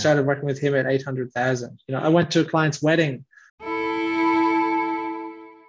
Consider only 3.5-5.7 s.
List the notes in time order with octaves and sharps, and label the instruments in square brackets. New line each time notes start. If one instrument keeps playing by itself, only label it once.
[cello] E4 A4